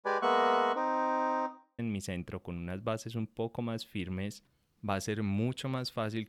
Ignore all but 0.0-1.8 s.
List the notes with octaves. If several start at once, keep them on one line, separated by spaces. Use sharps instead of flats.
G#3 G4 B4 D5 G#5
G#3 A#3 B3 E5 C#6 F#6
C4 D#4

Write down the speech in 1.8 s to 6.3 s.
en mi centro, con unas bases un poco más firmes, va a ser mucho más fácil